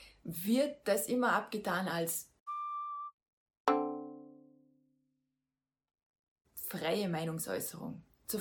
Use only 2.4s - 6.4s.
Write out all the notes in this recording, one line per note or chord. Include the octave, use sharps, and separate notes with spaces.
D6
D3 C4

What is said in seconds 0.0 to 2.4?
wird das immer abgetan als